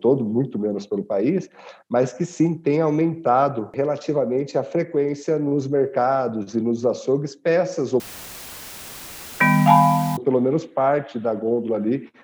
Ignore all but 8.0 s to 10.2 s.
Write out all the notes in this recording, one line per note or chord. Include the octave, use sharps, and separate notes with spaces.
D#3 G3 B3
F5 G#5 A5 B5